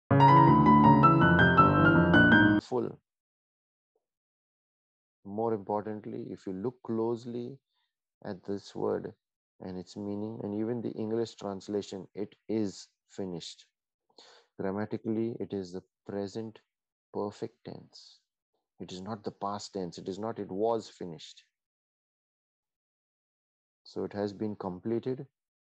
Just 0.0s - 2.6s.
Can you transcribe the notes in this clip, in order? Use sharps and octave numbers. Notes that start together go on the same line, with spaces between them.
C#3
A#5
E3 B5
A#5
D2 B5
D2 B5
C#3 A#5
E3 E6
F2 F#6
C3 G6
G1 E6
E3
F6
F2
A#1 F#6
G#2 G6